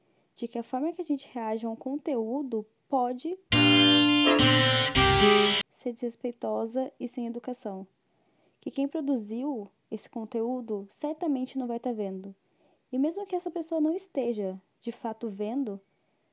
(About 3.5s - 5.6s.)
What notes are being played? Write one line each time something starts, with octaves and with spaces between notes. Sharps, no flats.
G2 A#2 D4 F4
F2 E4
A#2 D3 B3 C4
F#1 C2 A#2 A#3 C4 G4
G3 G#3 E4 G#4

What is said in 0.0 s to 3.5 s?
de que a forma que a gente reage a um conteúdo pode